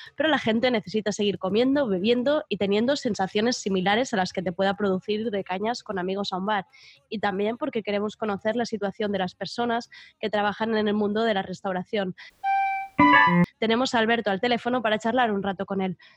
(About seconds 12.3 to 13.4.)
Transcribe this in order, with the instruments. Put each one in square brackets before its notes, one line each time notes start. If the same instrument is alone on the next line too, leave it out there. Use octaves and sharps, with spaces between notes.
[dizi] G5
[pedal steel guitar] D4 [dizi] B5
[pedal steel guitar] C#5 D5 A5
F3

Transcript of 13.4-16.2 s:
Tenemos a Alberto al teléfono para charlar un rato con él.